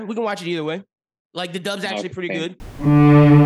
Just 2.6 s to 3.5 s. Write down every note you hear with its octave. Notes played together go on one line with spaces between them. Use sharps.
D3